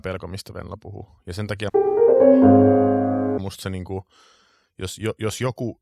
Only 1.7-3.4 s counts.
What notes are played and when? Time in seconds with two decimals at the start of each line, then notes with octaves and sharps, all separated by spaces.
1.74 G4
1.86 G#4
1.97 A#4
2.08 C5
2.20 C4 C#5
2.42 G#2 F5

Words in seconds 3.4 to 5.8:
musta se, niin kuin, jos, jos joku